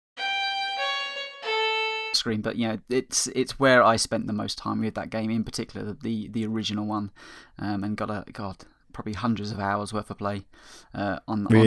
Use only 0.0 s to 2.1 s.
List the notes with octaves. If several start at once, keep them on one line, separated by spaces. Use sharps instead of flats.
G5
C#5
A4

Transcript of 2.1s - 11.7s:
screen, but you know it's it's where I spent the most time with that game, in particular the the original one, um, and got a god probably hundreds of hours worth of play uh, on Really?